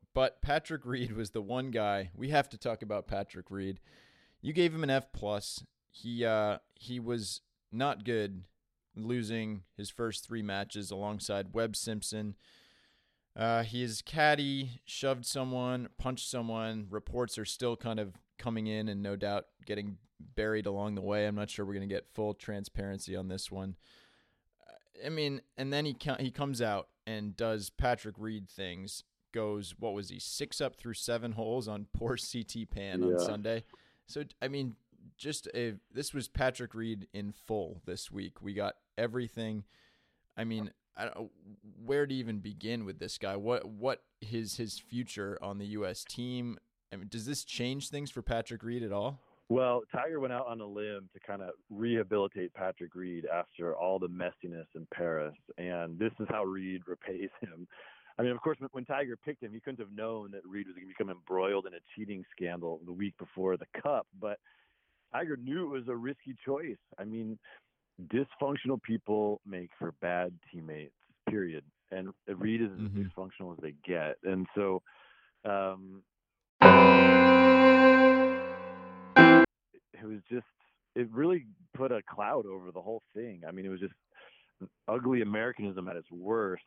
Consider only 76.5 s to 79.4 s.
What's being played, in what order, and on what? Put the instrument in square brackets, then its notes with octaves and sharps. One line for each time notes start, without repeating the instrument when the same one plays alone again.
[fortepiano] F#2 B4 [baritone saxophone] C4
[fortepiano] E3 G5 [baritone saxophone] C4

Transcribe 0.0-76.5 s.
But Patrick Reed was the one guy we have to talk about. Patrick Reed you gave him an F plus. He uh, he was not good, losing his first three matches alongside Webb Simpson. Uh, his caddy shoved someone, punched someone. Reports are still kind of coming in, and no doubt getting buried along the way. I'm not sure we're going to get full transparency on this one. I mean, and then he he comes out and does Patrick Reed things. Goes what was he six up through seven holes on poor CT Pan yeah. on Sunday. So I mean, just a this was Patrick Reed in full this week. We got everything. I mean, I don't, where to even begin with this guy? What what his his future on the U.S. team? I mean, does this change things for Patrick Reed at all? Well, Tiger went out on a limb to kind of rehabilitate Patrick Reed after all the messiness in Paris, and this is how Reed repays him. I mean, of course, when Tiger picked him, he couldn't have known that Reed was going to become embroiled in a cheating scandal the week before the Cup. But Tiger knew it was a risky choice. I mean, dysfunctional people make for bad teammates. Period. And Reed is mm-hmm. as dysfunctional as they get. And so, um,